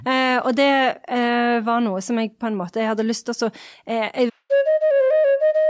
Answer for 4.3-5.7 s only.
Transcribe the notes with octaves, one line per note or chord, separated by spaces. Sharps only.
C#5
D#5
D#5
C#5
C5
D#5
C#5
D#5
D#5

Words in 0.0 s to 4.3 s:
Eh, og det eh, var noe som jeg på en måte jeg hadde lyst til å eh, jeg,